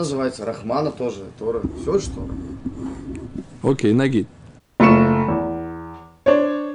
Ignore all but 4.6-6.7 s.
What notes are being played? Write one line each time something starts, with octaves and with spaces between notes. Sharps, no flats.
F#1 A3 F4 C#6 C#7 E7
E2
D4 C5 C#5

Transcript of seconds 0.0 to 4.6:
называется Рахмана тоже. Тора. Все что? Окей, ноги.